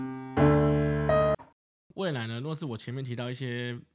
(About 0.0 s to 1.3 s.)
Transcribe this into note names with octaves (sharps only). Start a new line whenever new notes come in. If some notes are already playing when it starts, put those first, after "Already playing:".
Already playing: C3
D2 D3 A3
D#5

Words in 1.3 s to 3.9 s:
未来呢，若是我前面提到一些